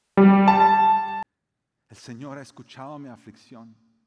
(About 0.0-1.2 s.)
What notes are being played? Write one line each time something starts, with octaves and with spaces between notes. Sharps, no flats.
G3
A5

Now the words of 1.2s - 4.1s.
El Señor ha escuchado mi aflicción.